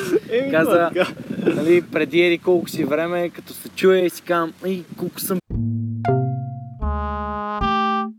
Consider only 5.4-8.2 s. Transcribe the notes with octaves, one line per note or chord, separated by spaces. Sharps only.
A2 A#3
C3 F5
D2 G#3
A3 G4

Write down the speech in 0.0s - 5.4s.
Еми, Каза- нали, преди ери колко си време, като се чуя и си казвам, ай, колко съм